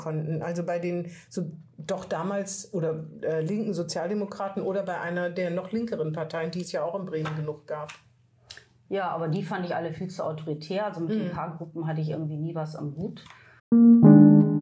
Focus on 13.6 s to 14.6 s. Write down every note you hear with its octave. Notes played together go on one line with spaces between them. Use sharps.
A#3
D#3 G#3 D4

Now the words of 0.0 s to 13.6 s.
konnten? Also bei den so doch damals oder äh, linken Sozialdemokraten oder bei einer der noch linkeren Parteien, die es ja auch in Bremen genug gab? Ja, aber die fand ich alle viel zu autoritär. Also mit mhm. ein paar Gruppen hatte ich irgendwie nie was am Hut.